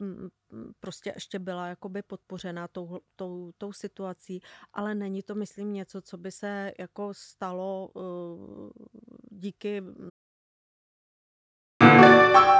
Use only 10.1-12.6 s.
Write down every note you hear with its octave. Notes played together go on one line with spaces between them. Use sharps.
A#2 D3 E3
F#4 D5
G5 C#6 E6